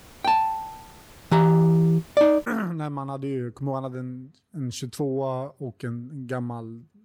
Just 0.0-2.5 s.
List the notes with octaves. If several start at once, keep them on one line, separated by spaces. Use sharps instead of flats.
G5 A5
E3 G4 A#5
D#4 D5